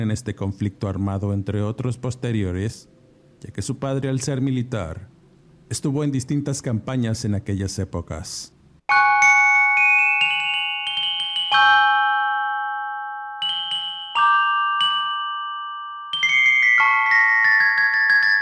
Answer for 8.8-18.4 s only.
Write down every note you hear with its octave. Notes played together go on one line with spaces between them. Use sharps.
G#5 C#6 F#6 C#7
C#7
C#7
D#7
E7
F7
F#7
F7
F#7
G7
G7
F#7
G7
F#7
G#5 C#6 E6 G6 G7
F#7
G7
F#7
A#5 D6 G6 F7
F#7
G7
C7
C#7
C7
B6
A5 C#6 F6
B6
A#6
A6
G#6
G#6
A6
G#6
A6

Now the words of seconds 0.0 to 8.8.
en este conflicto armado entre otros posteriores ya que su padre, al ser militar, estuvo en distintas campañas en aquellas épocas.